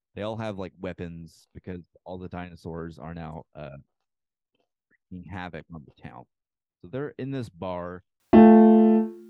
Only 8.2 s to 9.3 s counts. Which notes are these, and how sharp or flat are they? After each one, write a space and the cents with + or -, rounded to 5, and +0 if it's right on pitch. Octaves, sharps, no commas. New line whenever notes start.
A3 +0 F4 +0 G5 +40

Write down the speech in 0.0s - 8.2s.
They all have like weapons because all the dinosaurs are now uh wreaking havoc on the town. So they're in this bar.